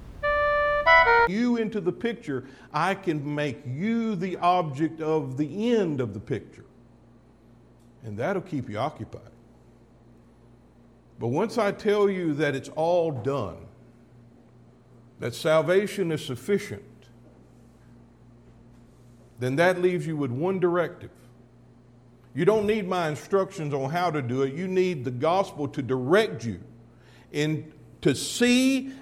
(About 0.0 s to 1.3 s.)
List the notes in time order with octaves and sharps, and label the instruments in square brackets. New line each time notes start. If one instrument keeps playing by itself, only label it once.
[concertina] D5
[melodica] E5 B5 [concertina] F#5
[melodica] A#4